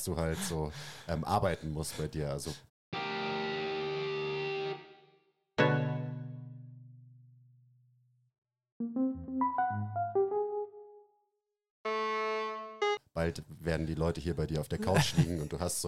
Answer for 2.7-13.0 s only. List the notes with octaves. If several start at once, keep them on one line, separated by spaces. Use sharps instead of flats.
G4 A#4
B2 D3 B4 C#5 A5
A#3
C4
E2
C4
B5
F#5
G#2
F5
G4
G#4
A3
G#4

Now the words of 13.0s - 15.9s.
bald werden die Leute hier bei dir auf der Couch liegen und du hast so